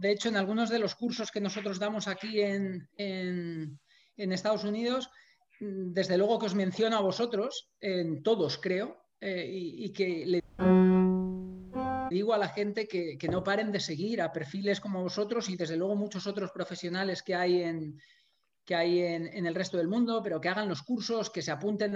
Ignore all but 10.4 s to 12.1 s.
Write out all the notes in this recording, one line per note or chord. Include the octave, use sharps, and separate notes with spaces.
F#3
C4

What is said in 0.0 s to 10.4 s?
De hecho, en algunos de los cursos que nosotros damos aquí en, Estados Unidos, mm, desde luego que os menciono a vosotros, en todos creo, y, y que le